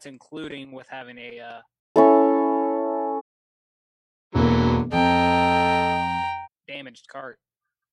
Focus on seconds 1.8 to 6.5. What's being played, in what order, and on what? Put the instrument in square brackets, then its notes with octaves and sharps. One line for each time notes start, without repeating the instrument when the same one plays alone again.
[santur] C#4 E4 A4
[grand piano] E1 A#3 [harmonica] D3 E3 F#3
[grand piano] F2 [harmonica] A4 D#5 [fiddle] G5 A#5